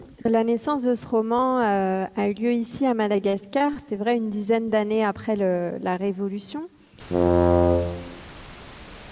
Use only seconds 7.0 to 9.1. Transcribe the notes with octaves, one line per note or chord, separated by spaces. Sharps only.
F2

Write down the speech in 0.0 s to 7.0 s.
la naissance de ce roman a eu lieu ici à Madagascar, c'est vrai une dizaine d'années après la Révolution.